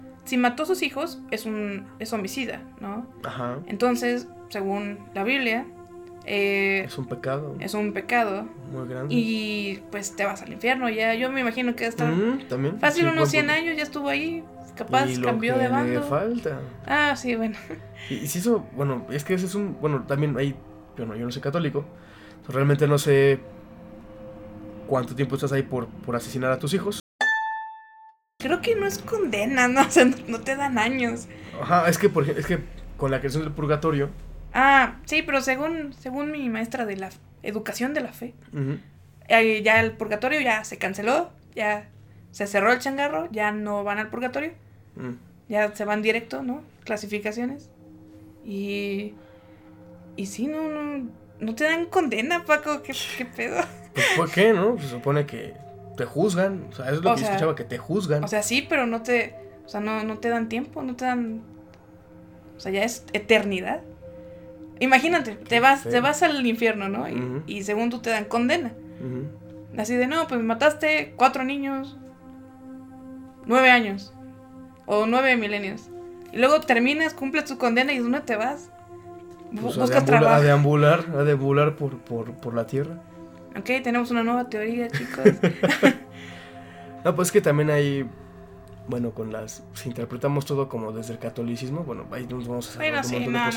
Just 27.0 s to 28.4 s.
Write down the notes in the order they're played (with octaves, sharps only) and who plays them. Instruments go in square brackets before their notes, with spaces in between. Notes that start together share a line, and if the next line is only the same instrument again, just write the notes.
[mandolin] A5